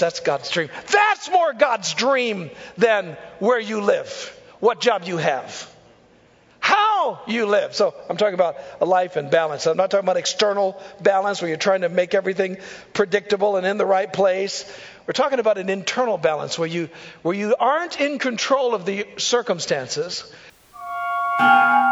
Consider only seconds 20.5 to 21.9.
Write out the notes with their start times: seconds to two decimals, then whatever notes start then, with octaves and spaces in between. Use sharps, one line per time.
20.74 F5 C#6
21.39 B3 G5 G#5 F6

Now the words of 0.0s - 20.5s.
That's God's dream. That's more God's dream than where you live, what job you have, how you live. So I'm talking about a life in balance. I'm not talking about external balance where you're trying to make everything predictable and in the right place. We're talking about an internal balance where you, where you aren't in control of the circumstances,